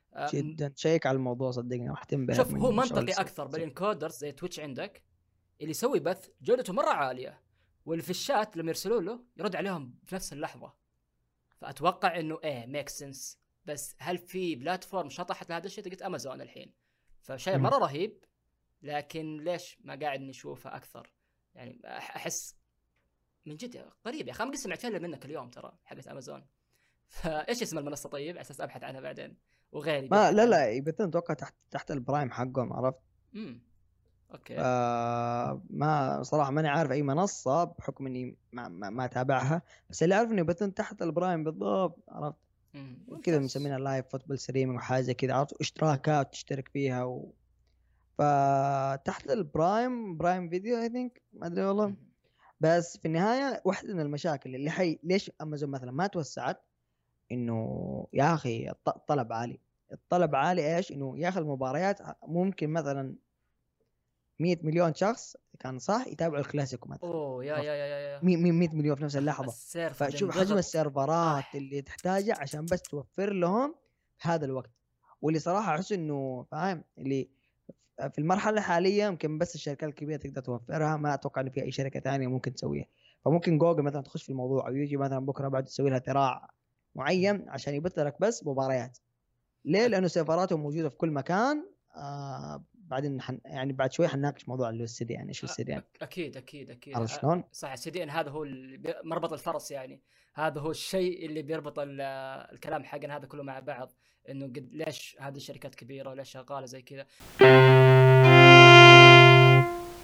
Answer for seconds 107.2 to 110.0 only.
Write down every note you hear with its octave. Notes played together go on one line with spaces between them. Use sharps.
C3 G4
F4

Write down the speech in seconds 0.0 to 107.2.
جدا. شيك على الموضوع صدقني راح تنبهر شوف هو منطقي أكثر بال encoders زي تويتش عندك اللي يسوي بث جودته مرة عالية واللي في الشات لما يرسلوا له يرد عليهم في نفس اللحظة. فأتوقع إنه إيه make sense بس هل في platform شطحت لهذا الشيء؟ قلت امازون الحين. فشيء مرة رهيب لكن ليش ما قاعد نشوفه أكثر؟ يعني أحس من جد غريب يا أخي قد سمعت الا منك اليوم ترى حقت أمازون. فإيش اسم المنصة طيب؟ على أساس أبحث عنها بعدين. وغيري ما لا لا يبثون أتوقع تحت تحت البرايم حقهم عرفت؟ امم okay. آه ما صراحة ماني عارف أي منصة بحكم إني ما, ما, ما أتابعها. بس اللي أعرف إنه يبثون تحت البرايم بالضبط عرفت؟ كذا مسمينها live football streaming وحاجة كذا عرفت؟ اشتراكات تشترك فيها و... فتحت البرايم برايم فيديو I think ما أدري والله. بس في النهاية واحدة من المشاكل اللي حي ليش امازون مثلا ما توسعت؟ إنه يا أخي الطلب عالي. الطلب عالي إيش؟ إنه يا أخي المباريات ممكن مثلا 100 مليون شخص كان صح يتابعوا الكلاسيكو مثلا. أوه يا يا يا يا 100 مليون في نفس اللحظة. فشوف حجم السيرفرات اللي تحتاجها عشان بس توفر لهم هذا الوقت. واللي صراحة أحس إنه فاهم؟ اللي في المرحلة الحالية يمكن بس الشركات الكبيرة تقدر توفرها. ما أتوقع انه في أي شركة ثانية ممكن تسويها. فممكن جوجل مثلا تخش في الموضوع أو يجي مثلا بكرة بعد تسوي لها ذراع معين عشان يبث لك بس مباريات. ليه؟ لأنه سيرفراتهم موجودة في كل مكان. آه بعدين حن يعني بعد شوي حنناقش موضوع اللي هو السي يعني إيش السي يعني أكيد أكيد أكيد. عرفت شلون؟ صح السي دي هذا هو مربط الفرس يعني. هذا هو الشيء اللي بيربط الكلام حقنا هذا كله مع بعض إنه قد ليش هذه الشركات كبيرة وليش شغالة زي كذا.